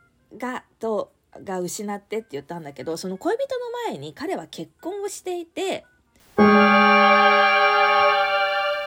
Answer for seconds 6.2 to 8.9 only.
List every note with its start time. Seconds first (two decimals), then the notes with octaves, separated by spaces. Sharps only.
6.38 G#3 G#4 D5 G5 C#6 F6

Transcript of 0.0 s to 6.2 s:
がとが失ってって言ったんだけどその恋人の前に彼は結婚をしていて